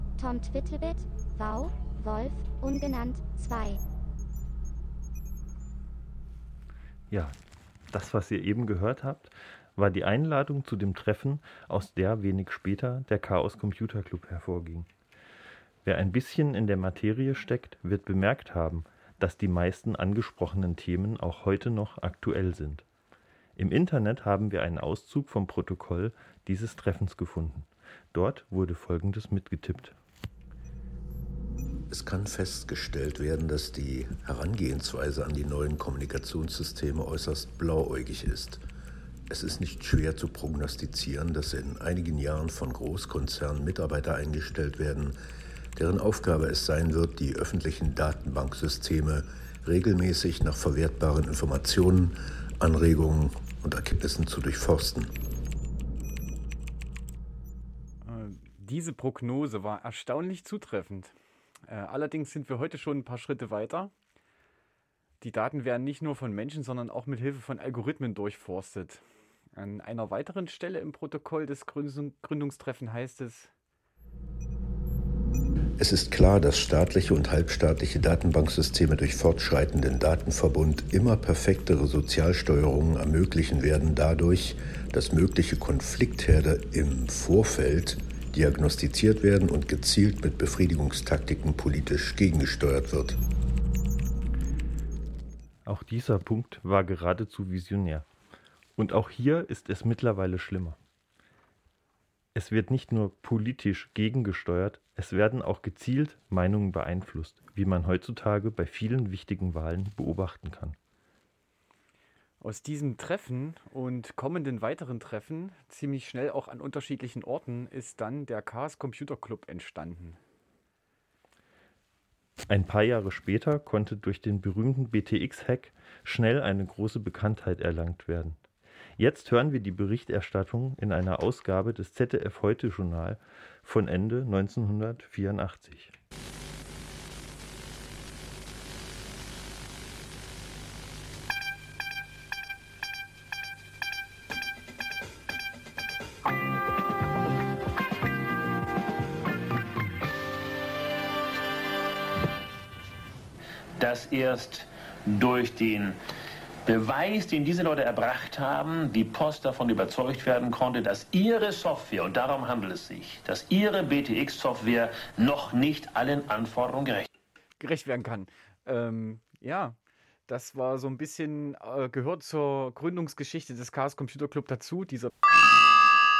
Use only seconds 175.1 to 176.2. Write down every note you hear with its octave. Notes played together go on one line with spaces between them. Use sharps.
D6 D#6 G#6 E7 F7